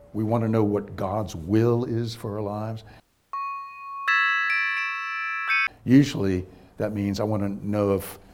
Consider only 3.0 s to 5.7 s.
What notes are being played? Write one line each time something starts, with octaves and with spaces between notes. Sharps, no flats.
C#6
E6 G#6 A6 B6 E7
D7
D7 E7
E6 G6 C#7 D#7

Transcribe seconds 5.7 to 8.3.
Usually, that means I want to know if